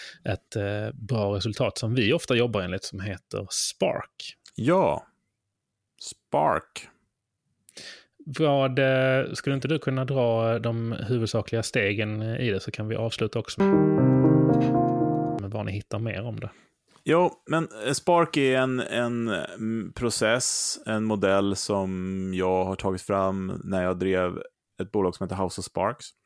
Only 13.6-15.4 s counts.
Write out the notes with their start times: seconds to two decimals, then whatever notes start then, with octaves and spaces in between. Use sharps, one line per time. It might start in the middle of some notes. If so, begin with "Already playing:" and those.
Already playing: G3
13.73 D#3
13.98 C3
14.24 D#3
14.49 A#3
14.74 F4
15.01 D#3